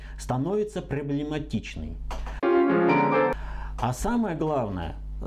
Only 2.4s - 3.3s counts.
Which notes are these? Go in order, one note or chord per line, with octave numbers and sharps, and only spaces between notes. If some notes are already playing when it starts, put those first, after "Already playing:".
C#4 F4 G4
F3 G#3 C#4
D3 B3 A#5 D7
A4 C5 G#5 D6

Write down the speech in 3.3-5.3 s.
А самое главное,